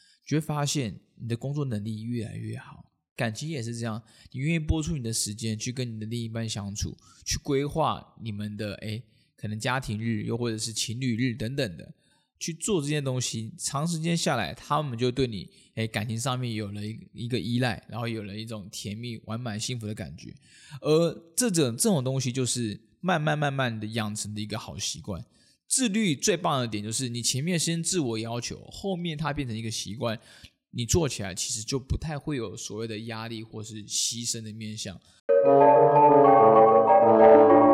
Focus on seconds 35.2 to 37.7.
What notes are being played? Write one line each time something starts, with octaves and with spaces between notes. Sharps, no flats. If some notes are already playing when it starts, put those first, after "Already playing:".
A#4 C#5
C#3 A#4
D5 A5
D3 A#4
D5 A5
C#3 A4
C#5 G5 C#6
A2 A4
C#5 G5 C#6
A#4
D5 G5 A#5
A2 A#4
D5 G5 A#5
D4
F4 C#5 G5 C#6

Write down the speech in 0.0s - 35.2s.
就会发现你的工作能力越来越好。感情也是这样，你愿意播出你的时间去跟你的另一半相处，去规划你们的诶可能家庭日，又或者是情侣日等等的，去做这些东西，长时间下来，他们就对你诶感情上面有了一一个依赖，然后有了一种甜蜜、完满、幸福的感觉。而这种这种东西，就是慢慢慢慢的养成的一个好习惯。自律最棒的点就是，你前面先自我要求，后面它变成一个习惯。你做起来其实就不太会有所谓的压力或是牺牲的面向，